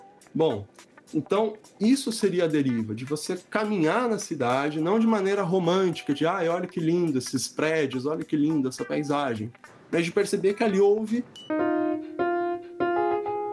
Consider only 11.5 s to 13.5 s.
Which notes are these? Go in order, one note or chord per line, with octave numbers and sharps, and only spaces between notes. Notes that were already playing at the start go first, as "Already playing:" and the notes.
Already playing: D#4
F4
F4
F4
G#4
G#4
G#4